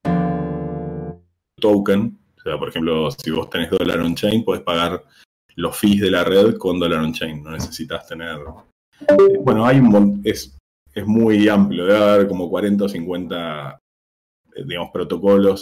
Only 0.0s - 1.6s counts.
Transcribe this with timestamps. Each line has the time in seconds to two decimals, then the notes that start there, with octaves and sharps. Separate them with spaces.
0.05 D#2 D3 F3 B3 D4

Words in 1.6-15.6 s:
token. O sea, por ejemplo, si vos tenés dólar on-chain, puedes pagar los fees de la red con dólar on-chain. No necesitas tener... Eh, bueno, hay un es, es muy amplio, debe haber como 40 o 50 eh, digamos, protocolos,